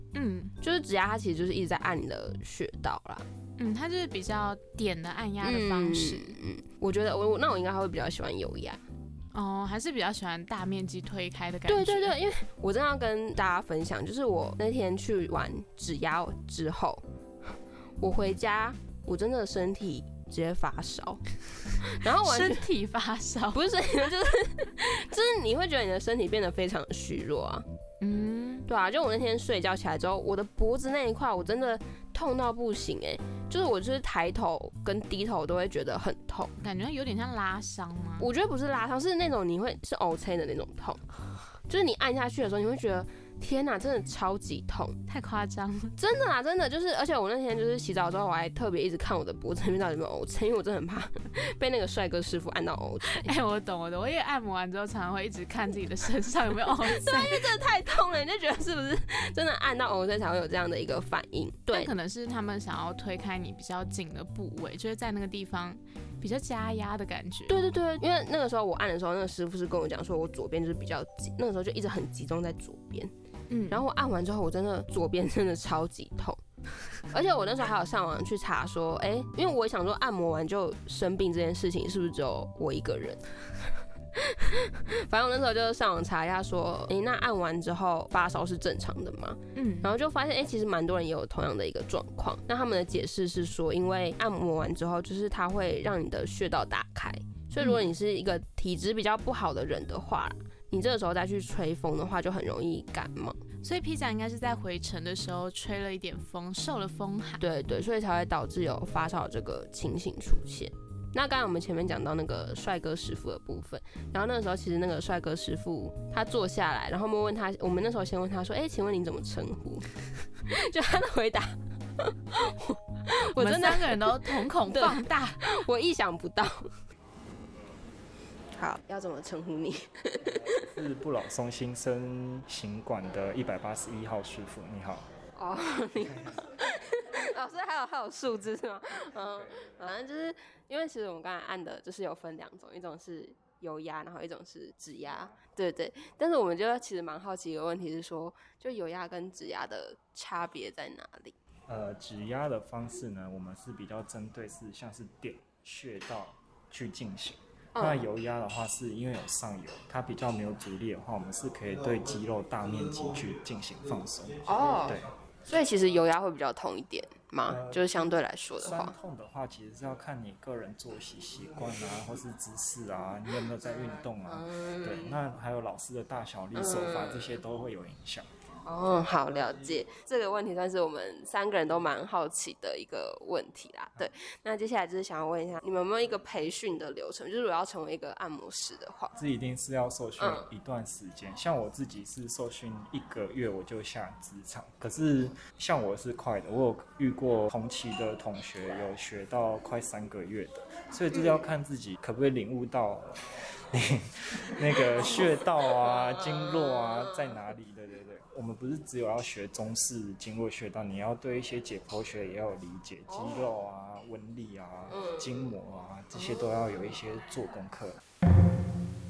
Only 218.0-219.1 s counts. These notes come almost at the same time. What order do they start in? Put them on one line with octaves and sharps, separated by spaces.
F3 F#2 A#2